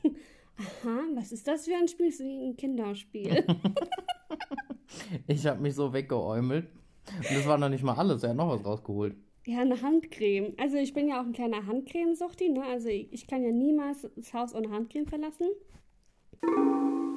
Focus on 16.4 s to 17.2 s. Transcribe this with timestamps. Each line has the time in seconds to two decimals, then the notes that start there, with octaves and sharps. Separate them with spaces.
16.43 E4
16.48 G4
16.52 G#4
16.57 C#4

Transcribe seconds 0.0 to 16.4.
Aha, was ist das für ein Spiel? Das ist wie ein Kinderspiel. Ich habe mich so weggeäumelt. Und das war noch nicht mal alles. Er hat noch was rausgeholt. Ja, eine Handcreme. Also ich bin ja auch ein kleiner Handcremesuchti, ne? Also ich, ich kann ja niemals das Haus ohne Handcreme verlassen.